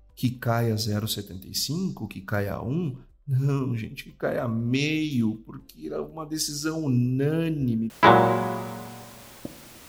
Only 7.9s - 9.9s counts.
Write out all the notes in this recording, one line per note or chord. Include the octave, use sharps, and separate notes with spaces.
A#2 F#3 G#3 E4